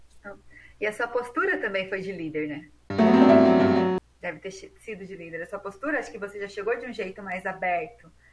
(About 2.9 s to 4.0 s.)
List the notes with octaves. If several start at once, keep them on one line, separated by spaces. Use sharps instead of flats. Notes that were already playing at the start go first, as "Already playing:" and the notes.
Already playing: G2
F#3 A3
B3
F#3 C4
D4
G2 E4
F#3
G2
F#3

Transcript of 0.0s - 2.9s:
E a sua postura também foi de líder, né?